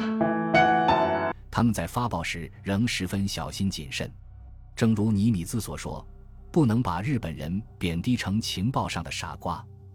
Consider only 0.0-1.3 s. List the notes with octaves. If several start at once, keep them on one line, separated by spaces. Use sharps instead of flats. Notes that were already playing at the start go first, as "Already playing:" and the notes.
Already playing: A3
E3
E3 F#5
F#2 A5